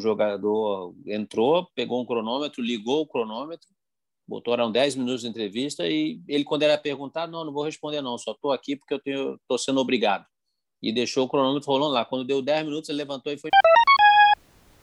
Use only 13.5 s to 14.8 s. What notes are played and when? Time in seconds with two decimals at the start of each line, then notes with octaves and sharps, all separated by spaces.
13.53 G5
13.64 E5
13.76 A#5
13.87 C#6
13.99 G#5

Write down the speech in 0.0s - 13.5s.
jogador entrou, pegou um cronômetro, ligou o cronômetro, botou eram 10 minutos de entrevista e ele, quando era perguntar, não, não vou responder não, só estou aqui porque eu estou sendo obrigado. E deixou o cronômetro rolando lá. Quando deu 10 minutos, ele levantou e foi